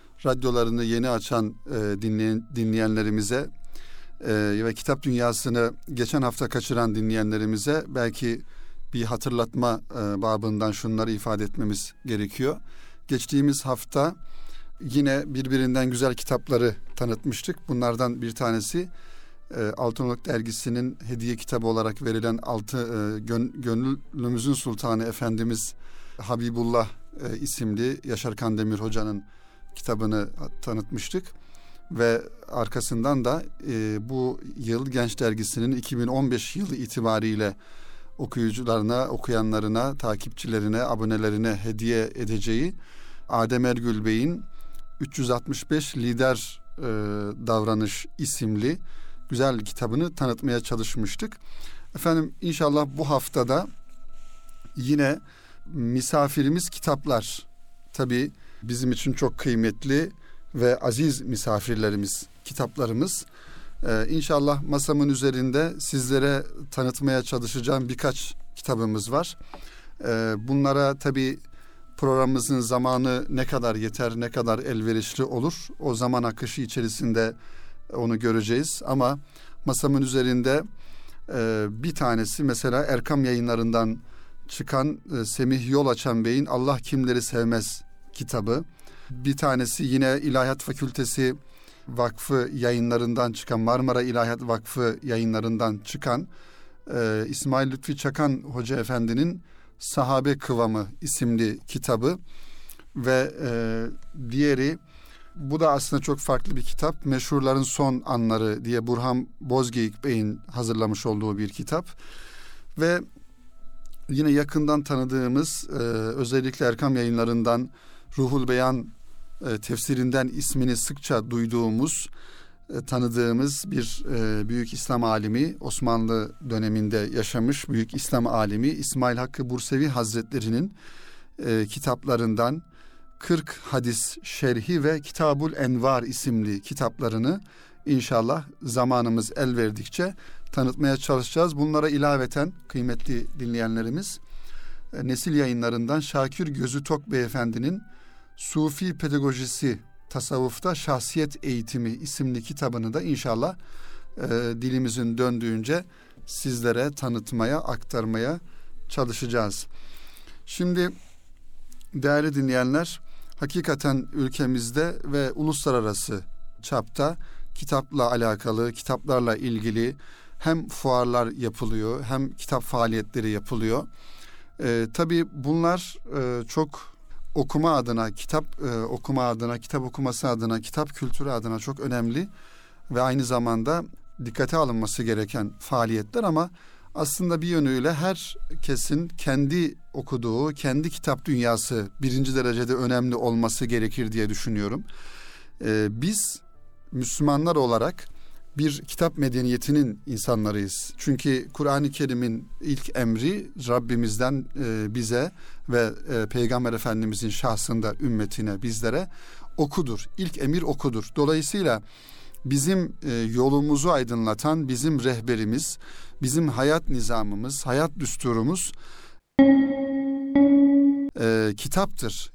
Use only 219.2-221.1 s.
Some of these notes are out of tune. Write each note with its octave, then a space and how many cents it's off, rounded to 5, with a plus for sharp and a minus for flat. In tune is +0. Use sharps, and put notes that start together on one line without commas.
C#4 -30
C#4 +20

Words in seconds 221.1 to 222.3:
kitaptır.